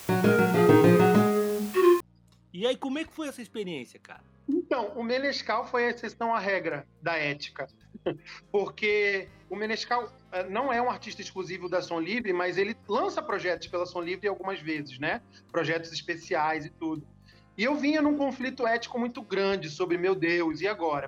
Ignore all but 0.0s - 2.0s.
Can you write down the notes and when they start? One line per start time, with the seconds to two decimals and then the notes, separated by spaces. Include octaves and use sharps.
0.09 F#3
0.24 G#3 A#4
0.38 F#3
0.54 F3 G#4
0.69 D#3
0.84 F3
0.99 F#3
1.15 G#3
1.75 F#4
1.83 F4